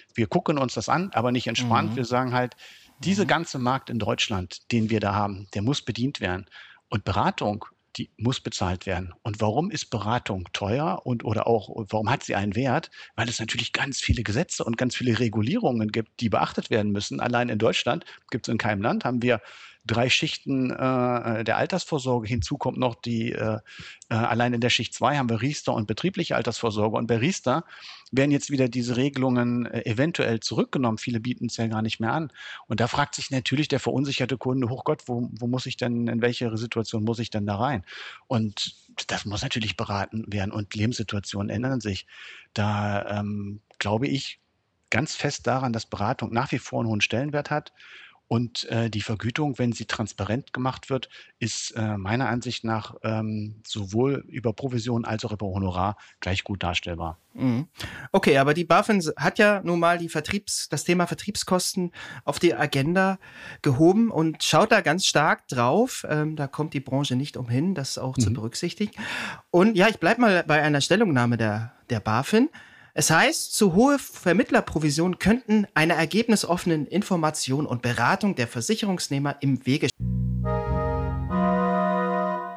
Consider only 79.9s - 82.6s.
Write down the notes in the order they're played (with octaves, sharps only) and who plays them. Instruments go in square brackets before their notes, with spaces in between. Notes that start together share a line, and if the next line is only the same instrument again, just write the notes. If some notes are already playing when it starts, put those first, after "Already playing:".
[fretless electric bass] B1
[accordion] G#4 A#4 D#5
[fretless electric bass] C2 F2
[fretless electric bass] F#3 [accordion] F4 B4 D#5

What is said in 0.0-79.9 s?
Wir gucken uns das an, aber nicht entspannt. Mhm. Wir sagen halt, diese mhm. ganze Markt in Deutschland, den wir da haben, der muss bedient werden. Und Beratung, die muss bezahlt werden. Und warum ist Beratung teuer und oder auch warum hat sie einen Wert? Weil es natürlich ganz viele Gesetze und ganz viele Regulierungen gibt, die beachtet werden müssen. Allein in Deutschland gibt es in keinem Land haben wir drei Schichten äh, der Altersvorsorge. Hinzu kommt noch die, äh, äh, allein in der Schicht zwei haben wir Riester und betriebliche Altersvorsorge. Und bei Riester werden jetzt wieder diese Regelungen äh, eventuell zurückgenommen. Viele bieten es ja gar nicht mehr an. Und da fragt sich natürlich der verunsicherte Kunde, hoch Gott, wo, wo muss ich denn, in welche Situation muss ich denn da rein? Und das muss natürlich beraten werden und Lebenssituationen ändern sich. Da ähm, glaube ich ganz fest daran, dass Beratung nach wie vor einen hohen Stellenwert hat und äh, die Vergütung, wenn sie transparent gemacht wird, ist äh, meiner Ansicht nach ähm, sowohl über Provision als auch über Honorar gleich gut darstellbar. Mhm. Okay, aber die BaFin hat ja nun mal die Vertriebs, das Thema Vertriebskosten auf die Agenda gehoben und schaut da ganz stark drauf. Ähm, da kommt die Branche nicht umhin, das auch mhm. zu berücksichtigen. Und ja, ich bleib mal bei einer Stellungnahme der, der BaFin. Es heißt, zu hohe Vermittlerprovisionen könnten einer ergebnisoffenen Information und Beratung der Versicherungsnehmer im Wege